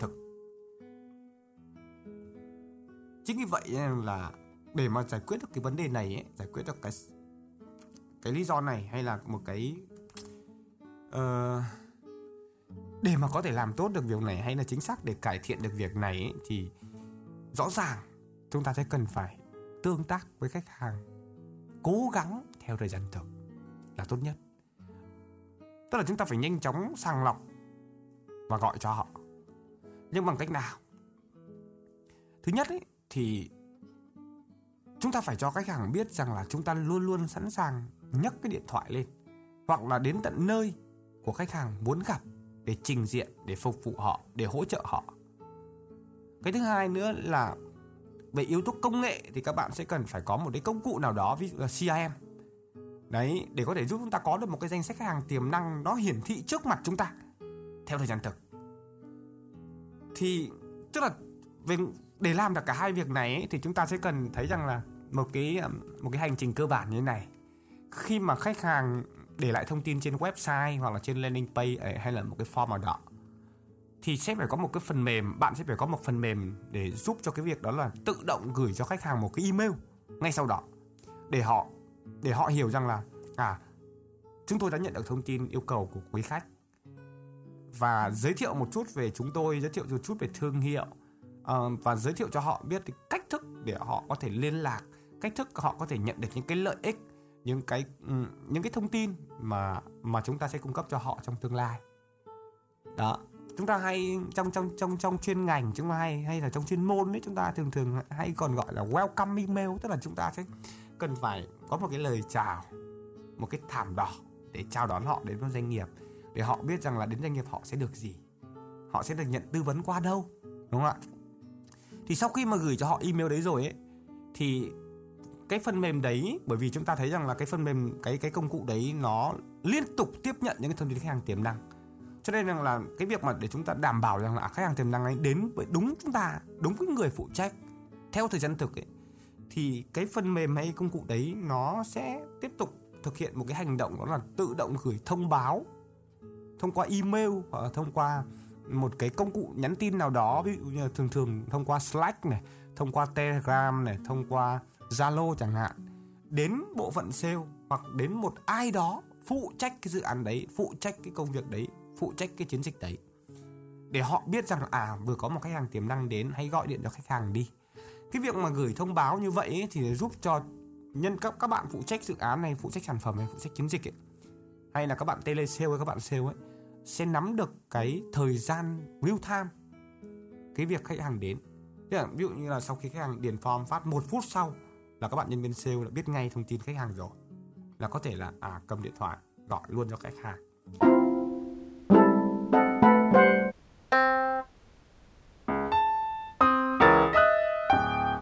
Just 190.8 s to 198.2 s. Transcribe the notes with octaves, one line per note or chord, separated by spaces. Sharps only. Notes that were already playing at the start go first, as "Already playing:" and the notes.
C4 E4 F4 F5 A#5
G3 G#3 C4 E4 A4
C4 A4 D#5 F#5
A3 B3 A4 F#5 B5
G3 B3 C5 F#5
C4
C#2
A5
C4 D#6
C#2 E3 A#4 C#5 A6
D#5 E5 D#6 F#6
D1 G5